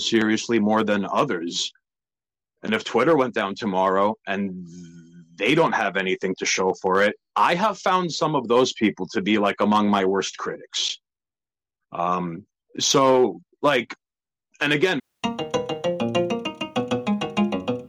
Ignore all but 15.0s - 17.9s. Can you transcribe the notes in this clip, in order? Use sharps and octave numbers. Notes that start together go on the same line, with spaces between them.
A#3 A#4
D#3
D#3 B4
D#3
F3
A#2
F3 F4
A#3
D#4
D#4
B2 F#4
B2 F#4
G#3
D#3 F#4
G#3 F4
F#2
B2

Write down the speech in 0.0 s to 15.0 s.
seriously more than others. And if Twitter went down tomorrow and they don't have anything to show for it, I have found some of those people to be like among my worst critics. Um, so like, and again,